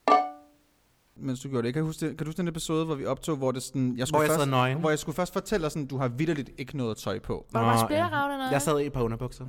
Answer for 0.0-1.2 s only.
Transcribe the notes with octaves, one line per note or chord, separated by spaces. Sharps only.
D4 F#5